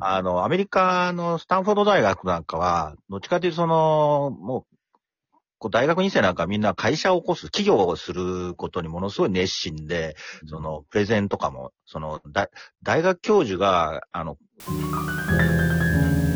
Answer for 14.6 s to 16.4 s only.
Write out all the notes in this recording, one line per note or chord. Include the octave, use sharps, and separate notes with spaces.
D#2 D3 F#3 C6
C#6
D#6
D6
F#6
G6
E1 E2 C3 F3 G#3 G#6
A6
G#6
G6
G6
G#6
E1 D2 C#3